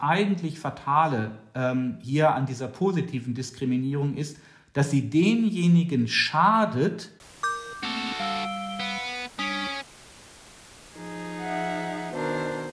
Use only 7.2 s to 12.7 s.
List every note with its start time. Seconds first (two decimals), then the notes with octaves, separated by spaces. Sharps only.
7.43 A#4 D6 G6
7.83 A3 A#3 C4 F#4 A4
8.20 G3 F5 E6
8.80 B3
9.39 G3 C#4 D4 D#6 B6 D7
10.96 F3 D#4 G#4
11.40 E5 F#5
12.14 B2 D#3 D4 A#4 C5